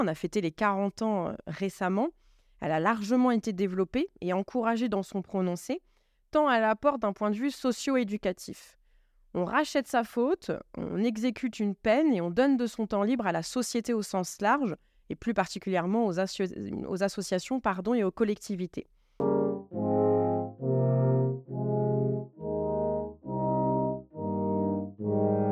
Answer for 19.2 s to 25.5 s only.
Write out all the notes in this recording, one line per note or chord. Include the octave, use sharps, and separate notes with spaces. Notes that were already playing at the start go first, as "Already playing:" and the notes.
Already playing: F2 C#3 G3 A#3
G#2 F3 G#3 C4
C3 F3 A#3
C3 F3 G#3
D#2 D#3 G#3 D#4
C2 C3 G3 C4 D#4
G2 D#3 A#3 D#4
G#2 D#3 G3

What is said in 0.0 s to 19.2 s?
On a fêté les 40 ans euh, récemment. Elle a largement été développée et encouragée dans son prononcé, tant elle apporte d'un point de vue socio-éducatif. On rachète sa faute, on exécute une peine et on donne de son temps libre à la société au sens large, et plus particulièrement aux, associations et aux collectivités.